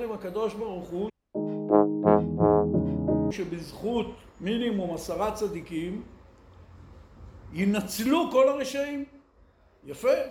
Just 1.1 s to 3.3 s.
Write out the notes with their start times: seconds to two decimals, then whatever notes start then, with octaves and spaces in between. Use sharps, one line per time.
1.35 D#3 G#3 D#4
1.70 G#2 D#3 G#3 D#4
2.04 E2 G#2 D#3 G#3
2.39 E2 G#2 D#3 G#3
2.73 E2 C#3 G#3 D#4
3.08 C#3 G#3 D#4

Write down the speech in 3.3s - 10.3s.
שבזכות מינימום עשרה צדיקים ינצלו כל הרשעים. יפה,